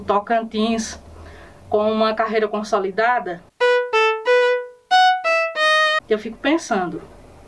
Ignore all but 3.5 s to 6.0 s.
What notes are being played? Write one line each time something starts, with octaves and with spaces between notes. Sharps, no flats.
B4
A4
B4
F#5
E5
D#5